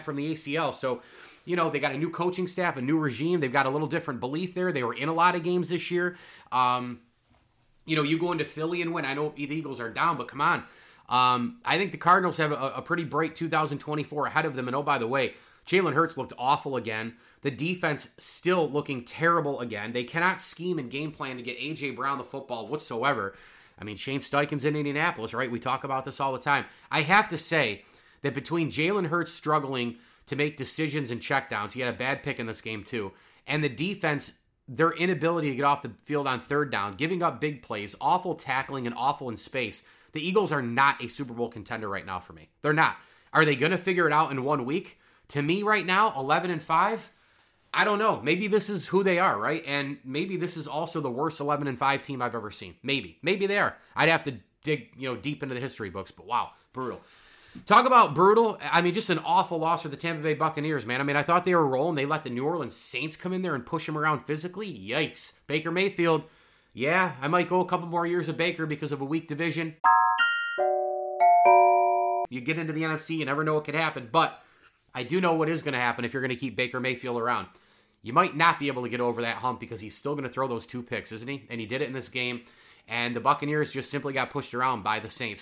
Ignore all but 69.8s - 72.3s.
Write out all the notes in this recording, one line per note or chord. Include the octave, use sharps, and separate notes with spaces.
F#5 A#5 C6 D#6 E6 G#6
F6 F#6 A#6 F7 G7
F#4 D5 D#5 F#5
F5 A5 C#7
F#4 D5 F5 A#5 B5 D7